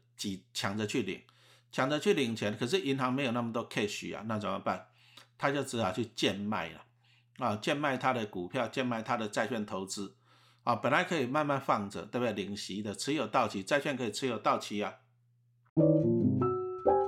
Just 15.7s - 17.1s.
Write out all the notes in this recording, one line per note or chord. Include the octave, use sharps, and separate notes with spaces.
D#3 E3 D#4 B4 C#5 D5
A#2 F3
G#2 C3
F#4 E6
G4 C5 G5 G#5